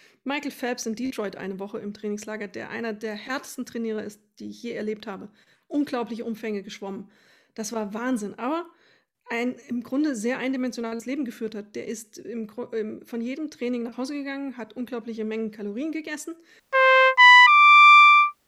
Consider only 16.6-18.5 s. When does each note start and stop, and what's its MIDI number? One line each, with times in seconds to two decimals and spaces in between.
16.74 17.09 72
17.18 17.44 83
17.47 18.27 86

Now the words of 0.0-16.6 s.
Michael Phelps in Detroit eine Woche im Trainingslager, der einer der härtesten Trainierer ist, die ich je erlebt habe. Unglaubliche Umfänge geschwommen. Das war Wahnsinn. Aber ein im Grunde sehr eindimensionales Leben geführt hat. Der ist im, im, von jedem Training nach Hause gegangen, hat unglaubliche Mengen Kalorien gegessen,